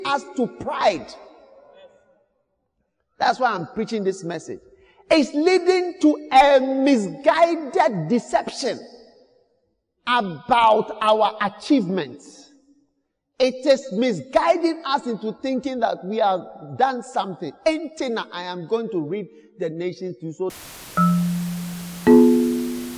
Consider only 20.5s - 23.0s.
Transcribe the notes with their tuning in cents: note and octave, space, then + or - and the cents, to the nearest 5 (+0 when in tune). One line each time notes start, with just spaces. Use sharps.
F3 +0 E6 -15
B3 +0 F4 +0 G#4 +45